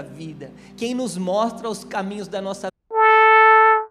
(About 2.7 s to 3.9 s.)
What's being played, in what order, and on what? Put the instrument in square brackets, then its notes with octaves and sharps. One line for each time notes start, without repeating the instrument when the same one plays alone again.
[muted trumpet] A4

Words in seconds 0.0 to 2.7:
vida. Quem nos mostra os caminhos da nossa